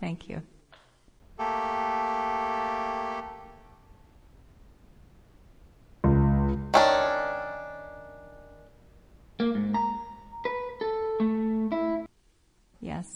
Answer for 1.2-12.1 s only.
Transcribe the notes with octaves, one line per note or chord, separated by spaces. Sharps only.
A3 A#3 G4 A4
C#2
D#3 C#4 D4
A#3
G#2
A#5
B4
A4
A3
E4